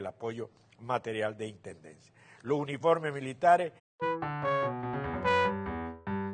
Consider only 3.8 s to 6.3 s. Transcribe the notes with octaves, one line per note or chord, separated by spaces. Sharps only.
E3 B4
D3
C#3 C#5
B2
B2
C#3
E2
F#2
F#2 B4
G2
E2
G2